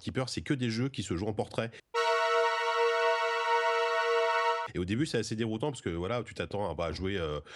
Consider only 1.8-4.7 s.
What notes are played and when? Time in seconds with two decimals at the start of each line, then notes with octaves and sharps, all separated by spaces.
1.94 A#4 E5 A#5 C#6 E6 F#6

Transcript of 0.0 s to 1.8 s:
Keeper, c'est que des jeux qui se jouent en portrait.